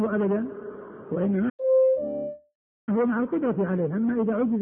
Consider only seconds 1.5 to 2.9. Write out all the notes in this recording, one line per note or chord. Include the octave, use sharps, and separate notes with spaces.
C5
D2 D3 A3 C4 D5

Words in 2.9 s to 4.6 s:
هو مع القدرة عليه. أما إذا عجز